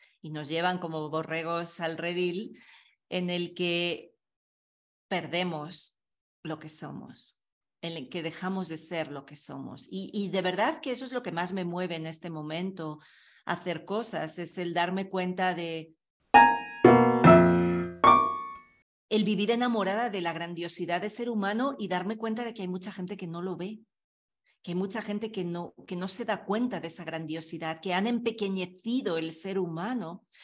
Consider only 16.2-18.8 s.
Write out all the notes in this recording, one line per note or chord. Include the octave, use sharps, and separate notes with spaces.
G#5 A#5
B2 A#3
F2 A#2 E5
C#6 D6